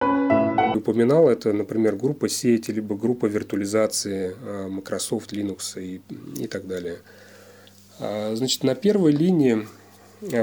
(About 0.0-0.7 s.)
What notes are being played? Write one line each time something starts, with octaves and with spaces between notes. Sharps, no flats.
C#4 B4
A2 E5
A3 F#5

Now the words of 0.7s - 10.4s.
упоминал, это, например, группа сети, либо группа виртуализации Microsoft, Linux и, и так далее. А, значит, на первой линии э,